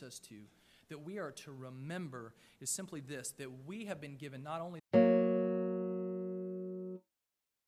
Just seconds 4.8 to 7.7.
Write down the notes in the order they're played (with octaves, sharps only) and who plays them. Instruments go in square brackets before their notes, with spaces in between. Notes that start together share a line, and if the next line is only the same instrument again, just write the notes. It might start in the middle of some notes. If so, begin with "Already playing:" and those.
[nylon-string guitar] F#3 A#3